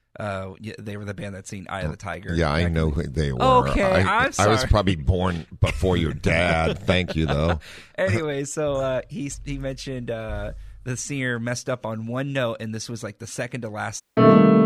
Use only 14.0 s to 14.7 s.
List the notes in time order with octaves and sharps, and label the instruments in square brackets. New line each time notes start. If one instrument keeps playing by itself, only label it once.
[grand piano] C3 D#3 G3 A#3 [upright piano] A3